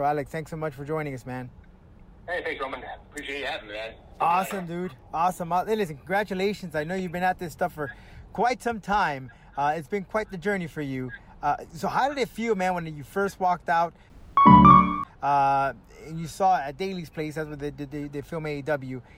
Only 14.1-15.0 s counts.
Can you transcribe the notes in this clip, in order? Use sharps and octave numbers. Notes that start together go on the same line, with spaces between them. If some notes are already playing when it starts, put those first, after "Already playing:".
C#6
D2 C#3 F#3 A3 D4 B5
D6
C#6